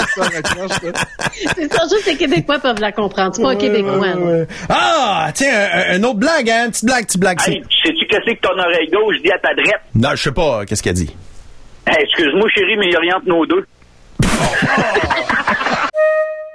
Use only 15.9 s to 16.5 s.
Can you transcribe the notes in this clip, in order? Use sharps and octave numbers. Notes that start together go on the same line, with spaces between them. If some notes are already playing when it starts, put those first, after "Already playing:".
D#5